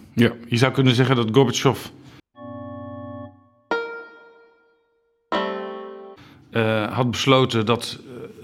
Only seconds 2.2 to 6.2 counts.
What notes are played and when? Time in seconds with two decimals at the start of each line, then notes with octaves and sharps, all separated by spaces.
2.36 G2 A#2 B3 C#4 D5 C#6
3.71 A#4
5.32 G3 A3 C4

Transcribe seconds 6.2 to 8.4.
uh, had besloten dat uh,